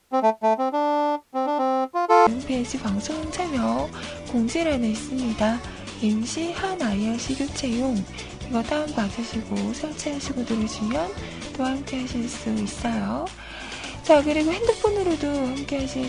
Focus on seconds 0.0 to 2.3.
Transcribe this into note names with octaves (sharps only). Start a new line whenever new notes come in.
C4
A3
A3
C4
D4
C4
D4
C4
F4
F4 A4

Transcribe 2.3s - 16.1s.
홈페이지 방송 참여 공지란에 있습니다. 임시 한 IRC 교체용 이거 다운받으시고 설치하시고 들으시면 또 함께 하실 수 있어요. 자, 그리고 핸드폰으로도 함께 하실